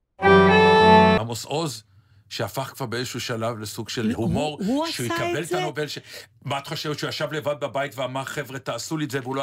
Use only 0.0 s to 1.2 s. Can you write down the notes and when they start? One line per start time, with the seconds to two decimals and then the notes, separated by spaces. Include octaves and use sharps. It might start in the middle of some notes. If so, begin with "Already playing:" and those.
0.22 F#2 E3 G3 G4
0.51 A4
0.80 F#2 E3 A3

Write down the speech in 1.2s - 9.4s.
עמוס עוז? שהפך כבר באיזשהו שלב לסוג של הוא- הומור, הוא שהוא עשה יקבל את את זה. הנובל, ש... מה את חושבת, שהוא ישב לבד בבית ואמר, חבר'ה, תעשו לי את זה, והוא לא